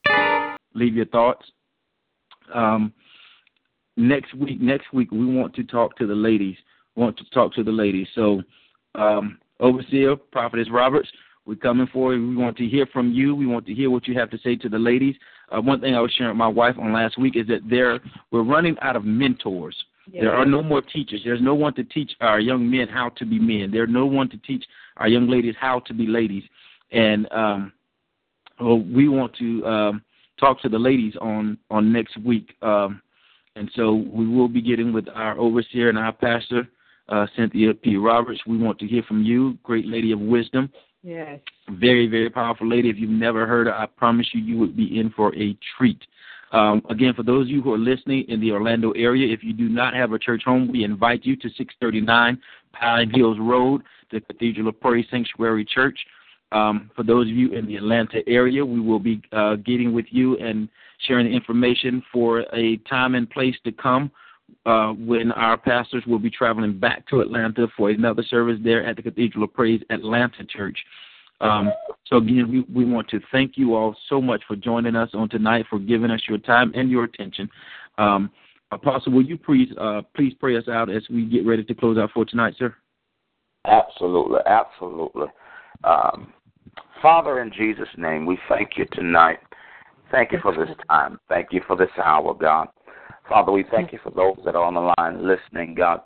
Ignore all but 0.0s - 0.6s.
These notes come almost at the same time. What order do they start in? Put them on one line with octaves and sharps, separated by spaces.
D5 G#4 B4 D4 A#4